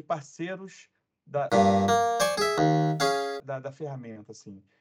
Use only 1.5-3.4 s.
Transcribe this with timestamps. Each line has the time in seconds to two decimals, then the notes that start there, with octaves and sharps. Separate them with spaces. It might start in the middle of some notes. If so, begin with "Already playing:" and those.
1.52 G2 A#2
1.88 A#3
2.20 C5 D5 G#5 C#6
2.38 G#4 E5
2.58 D#2
3.00 C#4 G#4 F5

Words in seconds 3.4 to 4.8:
da, da ferramenta, assim,